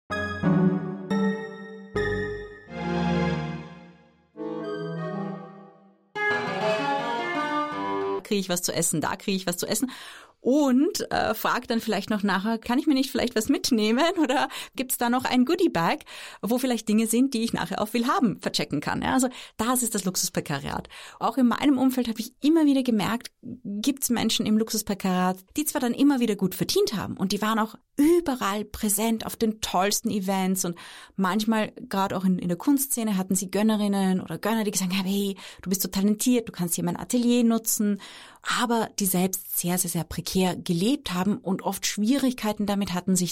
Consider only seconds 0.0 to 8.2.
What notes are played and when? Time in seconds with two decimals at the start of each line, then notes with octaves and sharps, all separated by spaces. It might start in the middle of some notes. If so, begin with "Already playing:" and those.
0.10 F#2 G#3 D#6 G#6
0.43 E3 F#3 G3 D4 F#4
1.10 G3 A4 A#6
1.95 G1 G2 G#4 A6 A#6
2.64 D#2 F3 A#3 C5 F5 G#5
4.35 E3 A3 D#4
4.63 G#4 G6
4.78 E3
4.96 F#4 D#5
5.10 E3 G3
6.15 G#4
6.30 A#2
6.47 F#3
6.61 G#3
6.78 C#4
6.99 A#3
7.19 F4
7.35 D4
7.72 G2
8.01 G2